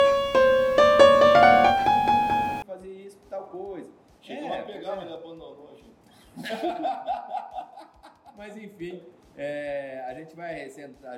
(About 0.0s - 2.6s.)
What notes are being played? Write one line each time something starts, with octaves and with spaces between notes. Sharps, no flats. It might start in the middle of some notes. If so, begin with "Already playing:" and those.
Already playing: C#5
C5
D5
C#5
D5
F5
F#5
G5
G#5
G#5
G#5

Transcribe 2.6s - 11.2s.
fazer isso, tal coisa. Chegou É, a pegar, é. ele abandonou gente. Mas enfim, é, a, gente vai, a